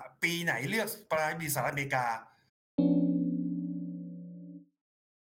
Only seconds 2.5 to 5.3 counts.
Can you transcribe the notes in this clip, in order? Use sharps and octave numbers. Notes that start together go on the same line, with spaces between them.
F3 B3 C#4 D4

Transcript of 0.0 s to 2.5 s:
ปีไหนเลือกประธานาธิบดีสหรัฐอเมริกา